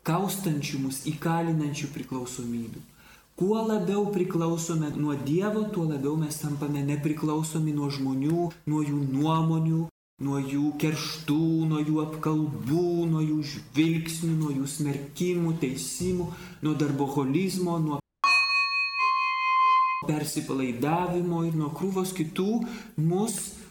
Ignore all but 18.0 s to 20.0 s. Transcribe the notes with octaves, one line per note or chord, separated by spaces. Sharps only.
C#6
C6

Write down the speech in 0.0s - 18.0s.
kaustančių, mus įkalinančių priklausomybių. Kuo labiau priklausome nuo Dievo, tuo labiau mes tampame nepriklausomi nuo žmonių, nuo jų nuomonių, nuo jų kerštų, nuo jų apkalbų, nuo jų žvilgsnių, nuo jų smerkimų, teisimų, nuo darboholizmo, nuo